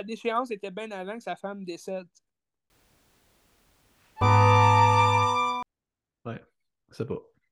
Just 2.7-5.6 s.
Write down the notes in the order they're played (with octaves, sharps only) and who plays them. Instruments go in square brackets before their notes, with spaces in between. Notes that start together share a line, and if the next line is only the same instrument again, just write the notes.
[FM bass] G#2 [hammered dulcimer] B3 [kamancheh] A5 A#5 [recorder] D6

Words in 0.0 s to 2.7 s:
déchéance était bien avant que sa femme décède.